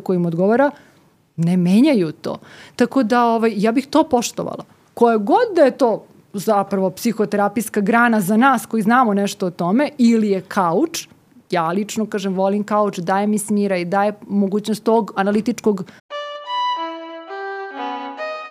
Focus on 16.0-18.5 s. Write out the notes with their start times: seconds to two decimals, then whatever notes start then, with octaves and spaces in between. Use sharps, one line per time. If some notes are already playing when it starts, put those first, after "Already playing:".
16.11 D5
16.46 B5
16.79 E4
17.28 G4
17.73 B3 C#4
18.18 D#5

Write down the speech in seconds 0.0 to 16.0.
koji im odgovara, ne menjaju to. Tako da ovaj, ja bih to poštovala. Koje god da je to zapravo psihoterapijska grana za nas koji znamo nešto o tome ili je kauč, ja lično kažem volim kauč, daje mi smira i daje mogućnost tog analitičkog